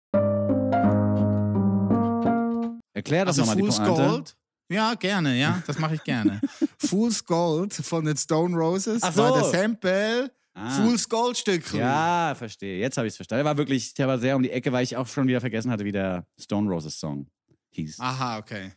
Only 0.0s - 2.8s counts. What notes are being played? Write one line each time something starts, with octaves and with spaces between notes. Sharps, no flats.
G#2 D5
C4
F5
G#2 D#5
G#2
G3
A#3
A#3 F5